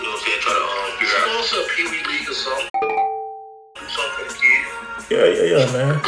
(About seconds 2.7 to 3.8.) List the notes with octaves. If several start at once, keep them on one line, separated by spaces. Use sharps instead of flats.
G5
A4
G#5
G5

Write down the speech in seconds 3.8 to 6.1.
Do something for the kids. Yeah, yeah, yeah, man.